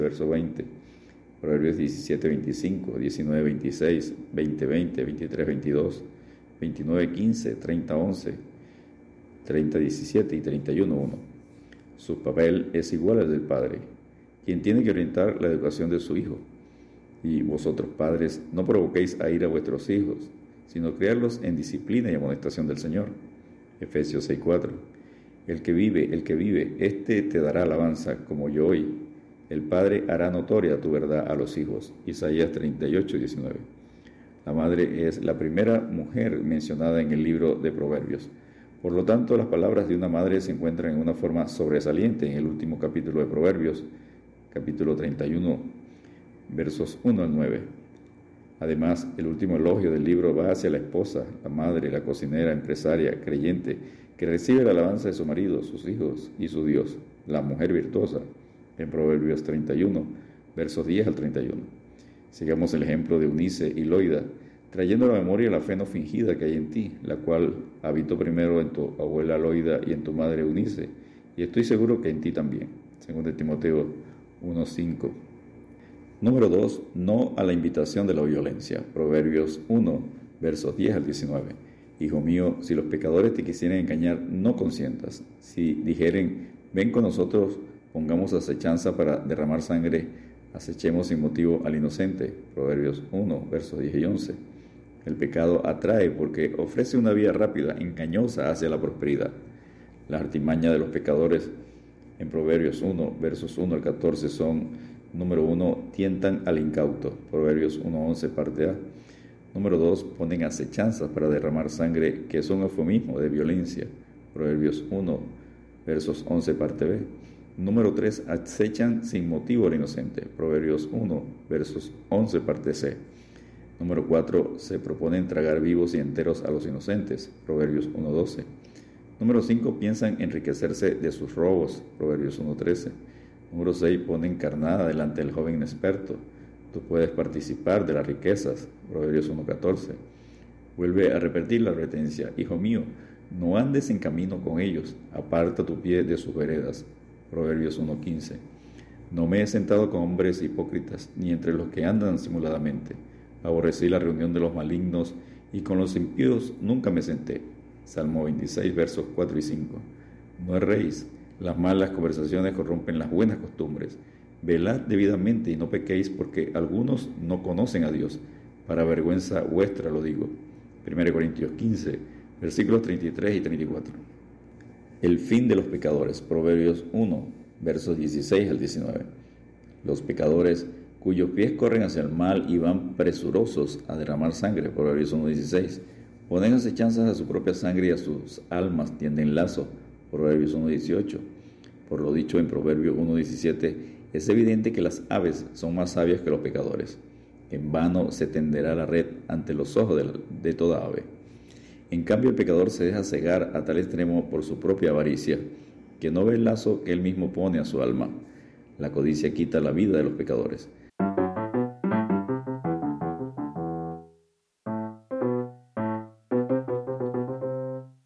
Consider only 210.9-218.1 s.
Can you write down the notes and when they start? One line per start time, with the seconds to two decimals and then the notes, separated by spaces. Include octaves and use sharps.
210.99 G2 G3
211.17 F#2 F#3
211.36 A2 A3
211.54 B2 B3
211.84 G3
211.91 A2 A3
212.09 G2 G3
212.28 C3
212.47 C3
212.64 E2 E3
212.82 D2 D3
213.01 E2 E3
213.19 C3
213.37 D2 D3
213.56 E2 E3
214.66 A2 A3
215.11 C4
215.21 B2 B3
215.77 A2 A3
216.31 B2 B3
216.49 C3 C4
216.68 B2 B3
216.87 C3 C4
217.00 B2 B3
217.14 B2 B3
217.28 C3 C4
217.41 C3 C4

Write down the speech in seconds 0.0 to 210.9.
verso 20, Proverbios 17, 25, 19, 26, 20, 20, 23, 22, 29, 15, 30, 11, 30, 17 y 31, 1. Su papel es igual al del padre quien tiene que orientar la educación de su hijo. Y vosotros, padres, no provoquéis a ir a vuestros hijos, sino criarlos en disciplina y amonestación del Señor. Efesios 6:4. El que vive, el que vive, éste te dará alabanza como yo hoy. El Padre hará notoria tu verdad a los hijos. Isaías 38:19. La madre es la primera mujer mencionada en el libro de Proverbios. Por lo tanto, las palabras de una madre se encuentran en una forma sobresaliente en el último capítulo de Proverbios, capítulo 31, versos 1 al 9. Además, el último elogio del libro va hacia la esposa, la madre, la cocinera, empresaria, creyente, que recibe la alabanza de su marido, sus hijos y su Dios, la mujer virtuosa, en Proverbios 31, versos 10 al 31. Sigamos el ejemplo de Unice y Loida, trayendo a la memoria la fe no fingida que hay en ti, la cual habitó primero en tu abuela Loida y en tu madre Unice, y estoy seguro que en ti también. Según de Timoteo 1.5. Número 2. No a la invitación de la violencia. Proverbios 1, versos 10 al 19. Hijo mío, si los pecadores te quisieran engañar, no consientas. Si dijeren, ven con nosotros, pongamos acechanza para derramar sangre, acechemos sin motivo al inocente. Proverbios 1, versos 10 y 11. El pecado atrae porque ofrece una vía rápida, engañosa hacia la prosperidad. La artimaña de los pecadores en Proverbios 1, versos 1 al 14 son, número 1, tientan al incauto, Proverbios 1, 11, parte A. Número 2, ponen acechanzas para derramar sangre, que es un eufemismo de violencia, Proverbios 1, versos 11, parte B. Número 3, acechan sin motivo al inocente, Proverbios 1, versos 11, parte C. Número 4, se proponen tragar vivos y enteros a los inocentes, Proverbios 1, 12. Número 5. Piensan enriquecerse de sus robos. Proverbios 1.13. Número 6. Ponen carnada delante del joven inexperto. Tú puedes participar de las riquezas. Proverbios 1.14. Vuelve a repetir la advertencia. Hijo mío, no andes en camino con ellos. Aparta tu pie de sus veredas. Proverbios 1.15. No me he sentado con hombres hipócritas, ni entre los que andan simuladamente. Aborrecí la reunión de los malignos, y con los impíos nunca me senté Salmo 26, versos 4 y 5. No erréis, las malas conversaciones corrompen las buenas costumbres. Velad debidamente y no pequéis porque algunos no conocen a Dios. Para vergüenza vuestra lo digo. 1 Corintios 15, versículos 33 y 34. El fin de los pecadores, Proverbios 1, versos 16 al 19. Los pecadores cuyos pies corren hacia el mal y van presurosos a derramar sangre, Proverbios 1, 16. Ponen acechanzas a su propia sangre y a sus almas tienden lazo, Proverbios 1, 18. Por lo dicho en Proverbios 1, 17, es evidente que las aves son más sabias que los pecadores. En vano se tenderá la red ante los ojos de, toda ave. En cambio, el pecador se deja cegar a tal extremo por su propia avaricia, que no ve el lazo que él mismo pone a su alma. La codicia quita la vida de los pecadores.